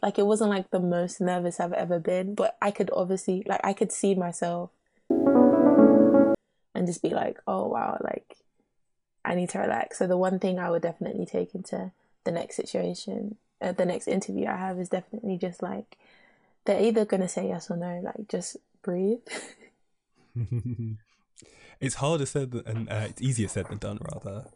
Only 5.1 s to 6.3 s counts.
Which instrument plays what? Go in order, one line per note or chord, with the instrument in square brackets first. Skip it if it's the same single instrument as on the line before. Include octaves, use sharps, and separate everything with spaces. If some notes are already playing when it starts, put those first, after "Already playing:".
Already playing: [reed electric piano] B3 C#4 D4 E4 F#4 G#4
C#4
B3 D4
E4
D4
A3 C#4
C#4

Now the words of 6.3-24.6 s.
and just be like oh wow like i need to relax. So the one thing i would definitely take into the next situation uh, the next interview i have is definitely just like they're either going to say yes or no. Like just breathe it's harder said than, and uh, it's easier said than done rather.